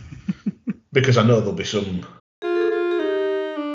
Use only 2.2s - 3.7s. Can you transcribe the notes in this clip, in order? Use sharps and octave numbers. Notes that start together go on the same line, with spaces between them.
F4 G#4
A4
G#4
F4
G#4
D#4 G4
D4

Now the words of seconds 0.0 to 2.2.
because I know there'll be some